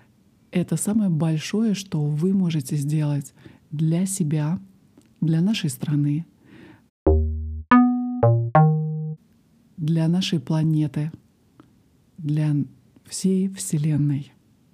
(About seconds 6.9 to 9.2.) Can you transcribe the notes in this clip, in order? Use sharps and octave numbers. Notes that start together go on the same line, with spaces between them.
D#2
B3
A#2
D#3